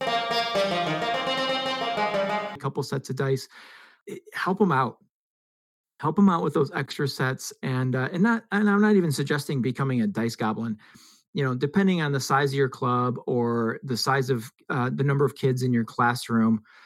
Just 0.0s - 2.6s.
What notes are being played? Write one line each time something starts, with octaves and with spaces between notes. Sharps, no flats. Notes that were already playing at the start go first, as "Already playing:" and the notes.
C4
A#3
A#3
G3
F3
D#3
A#3
C4
C4
C4
C4
C4
A#3
G#3
G3
G#3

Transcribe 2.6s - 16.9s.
couple sets of dice." Help them out, help them out with those extra sets, and uh, and not and I'm not even suggesting becoming a dice goblin. You know, depending on the size of your club or the size of uh, the number of kids in your classroom,